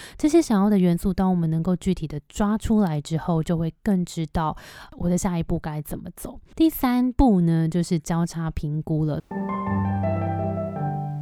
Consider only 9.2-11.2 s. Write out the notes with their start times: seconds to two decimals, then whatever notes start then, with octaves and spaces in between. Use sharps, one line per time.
9.31 G3 A5
9.49 C6
9.66 G2 A5
9.85 G5
10.03 E3 E5
10.16 E5
10.21 G5
10.39 G3 E5
10.57 E5
10.76 D3 G5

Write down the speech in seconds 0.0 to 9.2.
这些想要的元素，当我们能够具体的抓出来之后，就会更知道我的下一步该怎么走。第三步呢，就是交叉评估了。